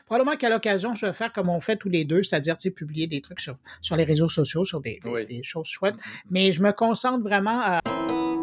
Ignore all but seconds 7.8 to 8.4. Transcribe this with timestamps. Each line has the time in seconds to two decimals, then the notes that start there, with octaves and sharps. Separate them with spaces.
7.85 F#2 E3 C4
8.09 B3